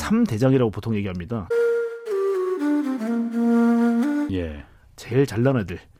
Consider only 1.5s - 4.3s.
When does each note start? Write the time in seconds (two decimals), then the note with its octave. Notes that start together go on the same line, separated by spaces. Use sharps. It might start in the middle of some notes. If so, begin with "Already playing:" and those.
Already playing: A#4
2.06 A4
2.11 G4
2.35 F#4
2.59 D4
2.83 C4
2.99 A3
3.07 A#3
3.31 A#3
4.03 D4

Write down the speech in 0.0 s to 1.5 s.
3대장이라고 보통 얘기합니다.